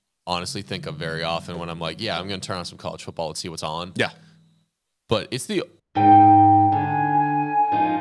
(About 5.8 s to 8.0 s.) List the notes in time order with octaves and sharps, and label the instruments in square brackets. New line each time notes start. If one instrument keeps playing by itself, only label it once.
[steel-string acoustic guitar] G#2 D#4 G5
[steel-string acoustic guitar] D3 [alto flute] G#5
[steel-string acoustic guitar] F3 D#4 F4